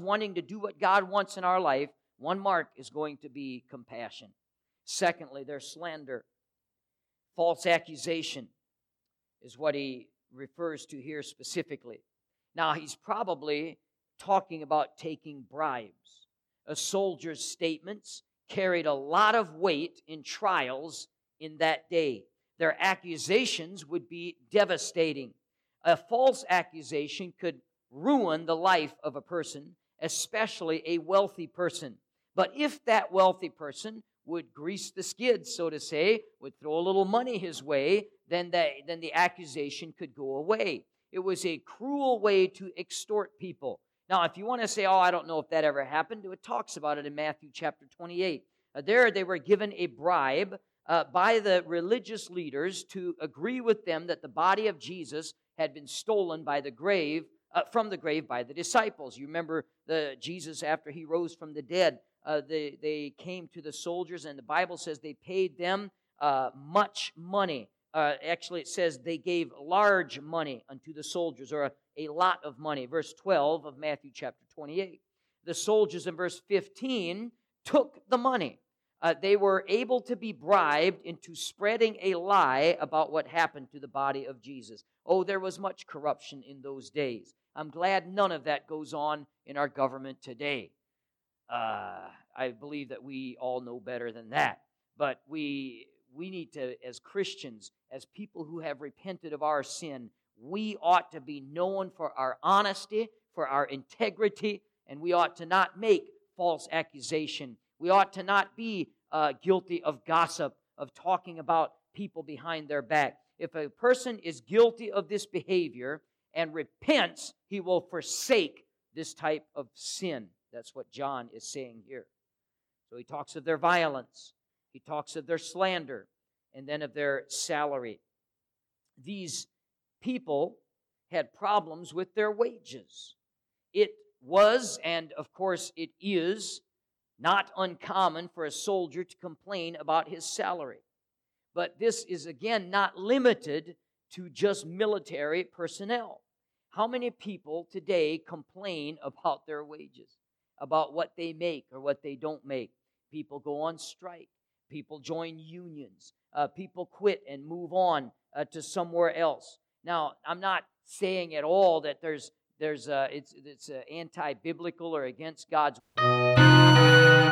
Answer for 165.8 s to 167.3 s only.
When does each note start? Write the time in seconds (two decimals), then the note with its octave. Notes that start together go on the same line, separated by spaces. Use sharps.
165.98 B2 D#5
166.37 C3 F3 D#4 F#6
166.76 D#3 B4